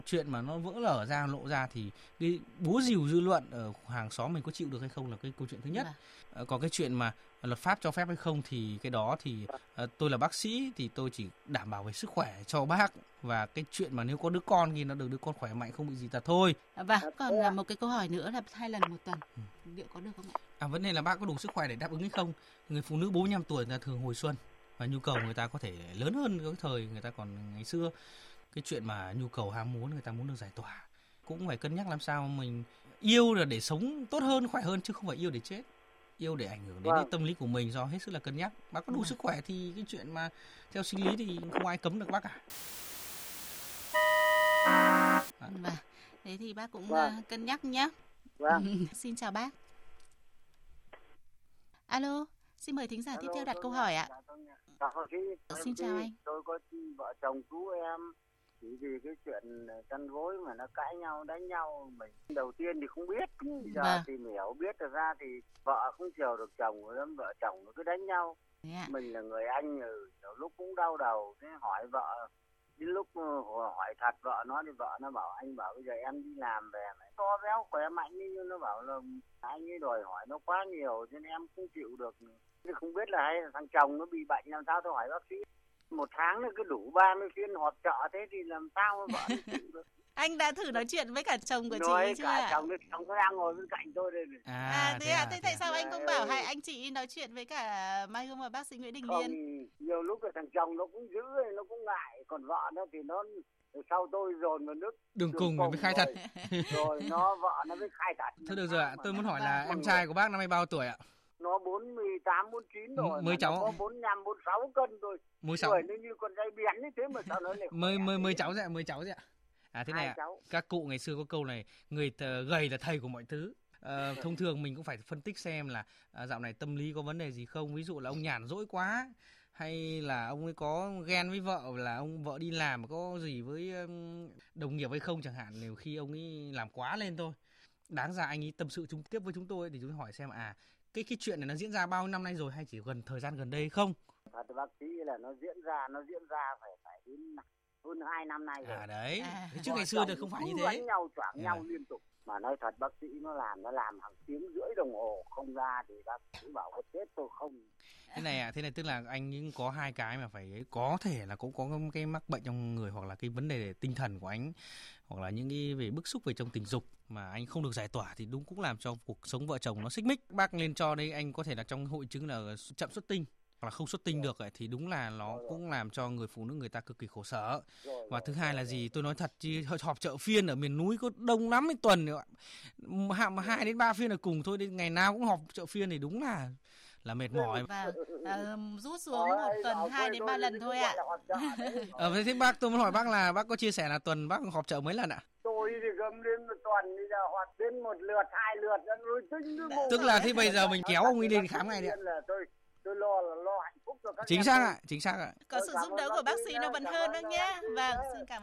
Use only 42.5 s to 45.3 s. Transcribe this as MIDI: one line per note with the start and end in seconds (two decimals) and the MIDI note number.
43.94 44.88 75
43.94 44.88 83
44.65 45.17 54
44.65 45.17 60
44.65 45.17 63